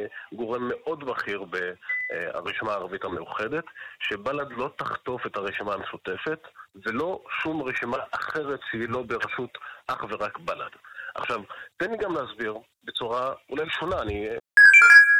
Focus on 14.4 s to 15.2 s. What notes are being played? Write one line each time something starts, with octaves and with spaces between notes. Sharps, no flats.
G#6
G6
D7
F6
G#6